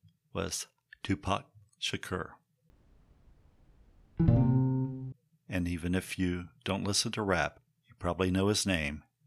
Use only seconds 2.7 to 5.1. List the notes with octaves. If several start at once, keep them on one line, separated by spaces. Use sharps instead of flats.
E3
A#2
C3